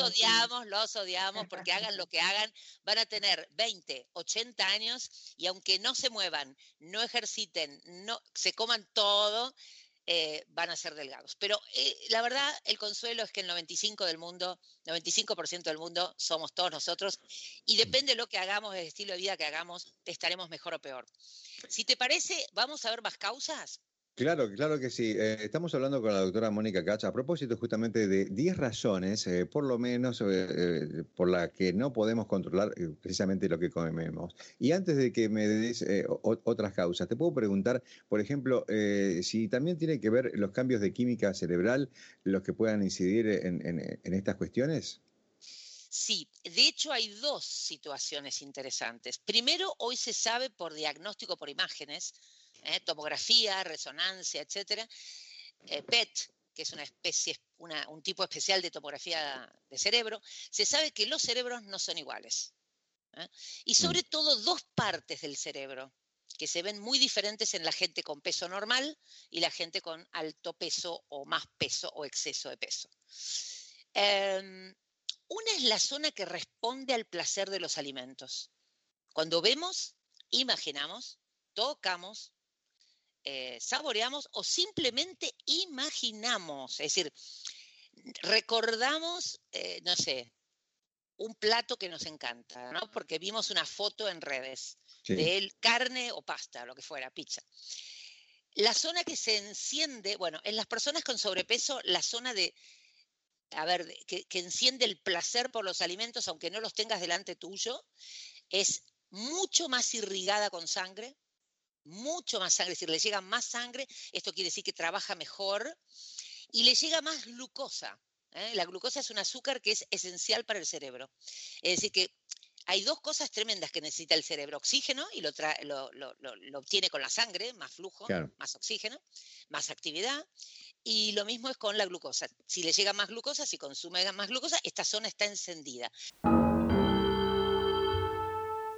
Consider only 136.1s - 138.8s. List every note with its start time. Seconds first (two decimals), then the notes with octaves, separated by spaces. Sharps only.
136.24 F#1 E2 D#6
136.70 C2 F#2 G4 A4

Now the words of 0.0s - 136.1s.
odiamos, los odiamos, porque hagan lo que hagan, van a tener 20, 80 años y aunque no se muevan, no ejerciten, no se coman todo, eh, van a ser delgados. Pero eh, la verdad, el consuelo es que el 95 del mundo, 95% del mundo somos todos nosotros y depende de lo que hagamos, el estilo de vida que hagamos, estaremos mejor o peor. Si te parece, vamos a ver más causas. Claro, claro que sí. Eh, estamos hablando con la doctora Mónica Cacha a propósito justamente de 10 razones, eh, por lo menos, eh, por la que no podemos controlar precisamente lo que comemos. Y antes de que me des otras causas, te puedo preguntar, por ejemplo, si también tiene que ver los cambios de química cerebral los que puedan incidir en estas cuestiones. Sí, de hecho hay dos situaciones interesantes. Primero, hoy se sabe por diagnóstico por imágenes, ¿eh? tomografía, resonancia, etcétera, eh, PET, que es una especie, una- un tipo especial de tomografía de cerebro, se sabe que los cerebros no son iguales. ¿eh? Y sobre todo dos partes del cerebro que se ven muy diferentes en la gente con peso normal y la gente con alto peso o más peso o exceso de peso. Em, una es la zona que responde al placer de los alimentos. Cuando vemos, imaginamos, tocamos, eh, saboreamos o simplemente imaginamos. Es decir, recordamos, eh, no sé, un plato que nos encanta, ¿no? Porque vimos una foto en redes Sí. de él, carne o pasta, lo que fuera, pizza. La zona que se enciende, bueno, en las personas con sobrepeso, la zona de, a ver, que enciende el placer por los alimentos, aunque no los tengas delante tuyo, es mucho más irrigada con sangre, mucho más sangre, es decir, le llega más sangre, esto quiere decir que trabaja mejor y le llega más glucosa. ¿eh? La glucosa es un azúcar que es esencial para el cerebro. Es decir, que hay dos cosas tremendas que necesita el cerebro, oxígeno, y lo, lo, lo- lo- lo obtiene con la sangre, más flujo, Claro. más oxígeno, más actividad, y lo mismo es con la glucosa. Si le llega más glucosa, si consume más glucosa, esta zona está encendida.